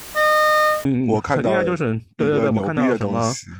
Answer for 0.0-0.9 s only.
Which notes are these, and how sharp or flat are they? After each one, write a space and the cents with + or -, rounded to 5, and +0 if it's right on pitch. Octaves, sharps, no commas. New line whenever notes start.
D#5 -30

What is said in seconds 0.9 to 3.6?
我看到就是对对对，我看到什么？